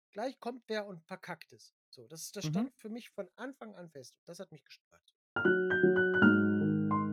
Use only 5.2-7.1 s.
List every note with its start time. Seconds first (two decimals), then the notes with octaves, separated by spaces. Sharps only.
5.36 F6
5.45 F#3 F#6
5.70 G6
5.83 F#3
5.96 F#6
6.14 F#6
6.22 G#2 F6
6.60 D#3
6.91 C6